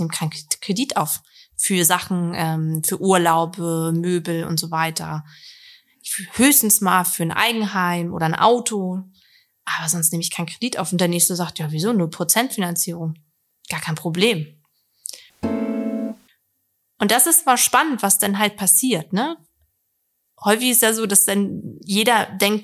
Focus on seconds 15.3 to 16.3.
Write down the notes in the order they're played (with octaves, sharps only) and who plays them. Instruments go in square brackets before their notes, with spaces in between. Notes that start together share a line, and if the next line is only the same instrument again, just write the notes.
[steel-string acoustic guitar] A3 A#3 C4 C#4 E4 A4